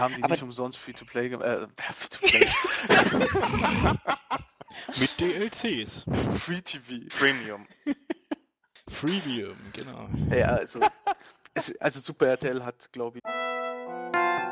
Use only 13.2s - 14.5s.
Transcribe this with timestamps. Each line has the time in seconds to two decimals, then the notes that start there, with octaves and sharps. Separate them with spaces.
13.25 B3 A4 E5
13.86 F3 F#5
14.14 F#3 F4 F#5 G5 A5